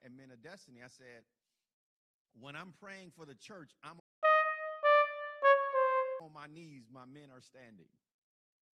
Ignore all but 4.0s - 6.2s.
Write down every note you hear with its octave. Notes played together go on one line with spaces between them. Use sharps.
D#5
D5
C#5
C5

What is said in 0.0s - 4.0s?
at Men of Destiny, I said, when I'm praying for the church, I'm